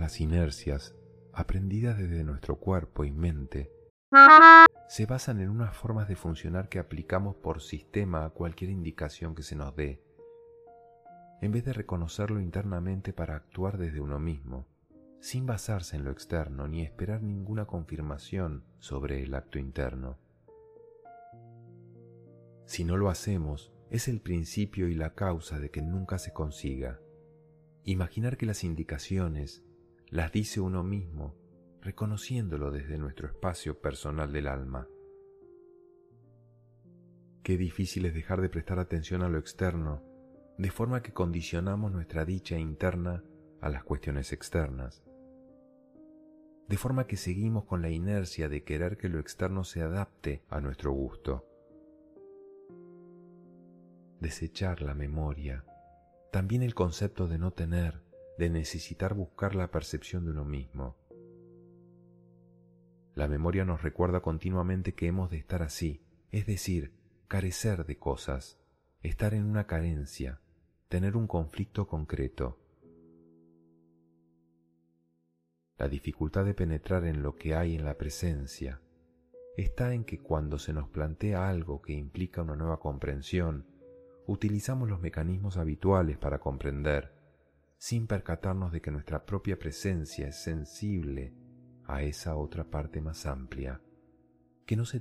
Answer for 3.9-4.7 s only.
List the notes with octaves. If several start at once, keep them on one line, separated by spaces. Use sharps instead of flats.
C#4
D#4
E4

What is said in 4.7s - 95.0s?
se basan en unas formas de funcionar que aplicamos por sistema a cualquier indicación que se nos dé, en vez de reconocerlo internamente para actuar desde uno mismo sin basarse en lo externo ni esperar ninguna confirmación sobre el acto interno. Si no lo hacemos, es el principio y la causa de que nunca se consiga. Imaginar que las indicaciones las dice uno mismo, reconociéndolo desde nuestro espacio personal del alma. Qué difícil es dejar de prestar atención a lo externo, de forma que condicionamos nuestra dicha interna a las cuestiones externas de forma que seguimos con la inercia de querer que lo externo se adapte a nuestro gusto. Desechar la memoria, también el concepto de no tener, de necesitar buscar la percepción de uno mismo. La memoria nos recuerda continuamente que hemos de estar así, es decir, carecer de cosas, estar en una carencia, tener un conflicto concreto. La dificultad de penetrar en lo que hay en la presencia está en que cuando se nos plantea algo que implica una nueva comprensión, utilizamos los mecanismos habituales para comprender, sin percatarnos de que nuestra propia presencia es sensible a esa otra parte más amplia, que no se